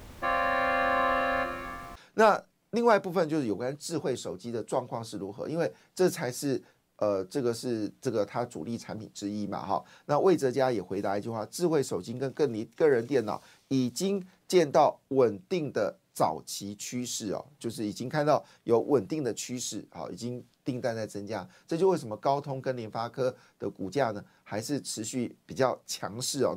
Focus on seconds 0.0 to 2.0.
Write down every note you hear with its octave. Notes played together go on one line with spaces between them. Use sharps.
C4 F4 C#5 D5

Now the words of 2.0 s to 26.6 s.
那另外部分就是有关智慧手机的状况是如何，因为这才是呃这个是这个它主力产品之一嘛，哈。那魏哲家也回答一句话：智慧手机跟更离个人电脑已经见到稳定的。早期趋势哦，就是已经看到有稳定的趋势，好，已经订单在增加，这就为什么高通跟联发科的股价呢还是持续比较强势哦。